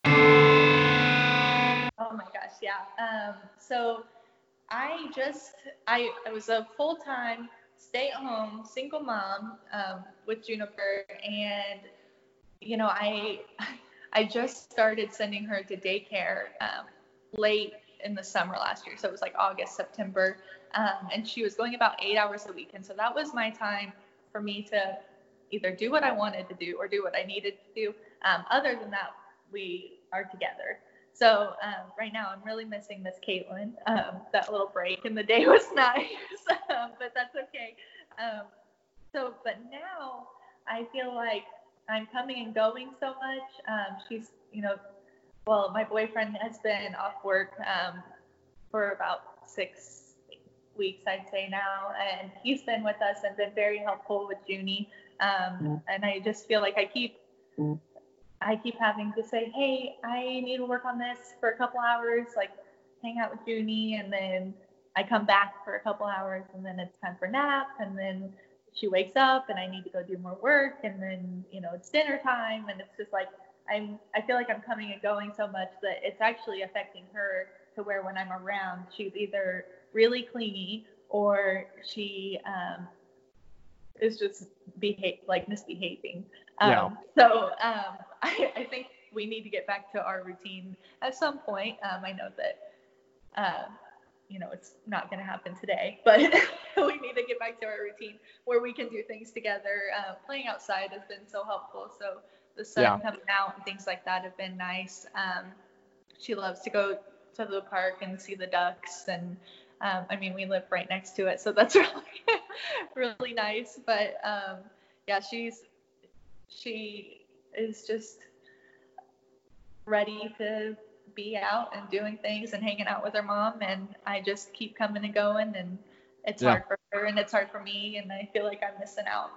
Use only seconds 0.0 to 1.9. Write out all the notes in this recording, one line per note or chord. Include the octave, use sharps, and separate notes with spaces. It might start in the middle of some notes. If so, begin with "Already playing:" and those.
D3 B3 C5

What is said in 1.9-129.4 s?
Oh my gosh, yeah. Um, so I just I I was a full time stay at home single mom um, with Juniper, and you know I I just started sending her to daycare um, late in the summer last year, so it was like August September, um, and she was going about eight hours a week, and so that was my time for me to either do what I wanted to do or do what I needed to do. Um, other than that, we are together. So um, right now, I'm really missing Miss Caitlin. Um, that little break in the day was nice, um, but that's okay. Um, so, but now I feel like I'm coming and going so much. Um, she's, you know, well, my boyfriend has been off work for about six weeks, I'd say now, and he's been with us and been very helpful with Junie. Um, mm. And I just feel like I keep, mm. I keep having to say, hey, I need to work on this for a couple hours, like hang out with Junie, and then I come back for a couple hours, and then it's time for nap, and then she wakes up, and I need to go do more work, and then you know it's dinner time, and it's just like I'm, I feel like I'm coming and going so much that it's actually affecting her to where when I'm around, she's either really clingy or she um, is just behave like misbehaving. Um, yeah. So um, I, I, think we need to get back to our routine at some point. Um, I know that uh, you know it's not going to happen today, but we need to get back to our routine where we can do things together. Uh, playing outside has been so helpful. So the sun yeah. coming out and things like that have been nice. Um, she loves to go to the park and see the ducks and um, I mean we live right next to it so that's really really nice but um, yeah she's she is just ready to be out and doing things and hanging out with her mom and I just keep coming and going and it's yeah. hard for her and it's hard for me and I feel like I'm missing out